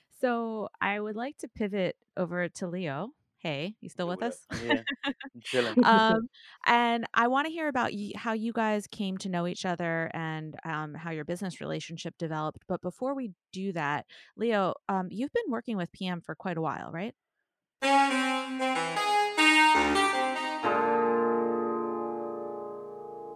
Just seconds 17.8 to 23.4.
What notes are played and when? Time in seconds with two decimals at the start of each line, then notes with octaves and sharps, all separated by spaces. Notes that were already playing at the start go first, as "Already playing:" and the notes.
17.82 C#4
18.10 C4
18.60 C4
18.75 E3
18.95 G#4
19.37 D#4
19.74 D2
19.94 G4
20.12 C4
20.35 D#4
20.63 A#2 D3 G#3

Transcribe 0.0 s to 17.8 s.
So I would like to pivot over to Leo. Hey, you still with us? Yeah, chilling. um, and I want to hear about y- how you guys came to know each other and um, how your business relationship developed. But before we do that, Leo, um, you've been working with PM for quite a while, right?